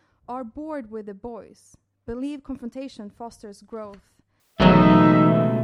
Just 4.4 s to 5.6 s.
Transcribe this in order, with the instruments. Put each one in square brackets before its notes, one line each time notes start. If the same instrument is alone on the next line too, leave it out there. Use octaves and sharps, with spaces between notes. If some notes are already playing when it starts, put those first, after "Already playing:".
[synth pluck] G#1 F#3 [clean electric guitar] C#2 B2 A3 [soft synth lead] E3 [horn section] D#4 E5